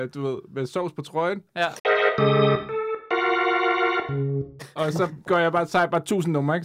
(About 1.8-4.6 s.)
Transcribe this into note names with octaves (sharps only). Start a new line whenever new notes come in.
G#4 A#4 C5 D#5 E5 F#5
C#3 G#3 G4 A4 D#6
A4
F4 F#4 A#4 F5 F#5
C#3